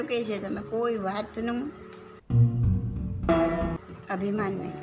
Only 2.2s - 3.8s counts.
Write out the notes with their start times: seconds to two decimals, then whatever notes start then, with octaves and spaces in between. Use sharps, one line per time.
2.30 A#2
2.63 F#2
2.96 D3
3.23 D3
3.29 E3
3.61 E3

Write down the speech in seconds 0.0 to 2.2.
કહે છે તમે, કોઈ વાતનું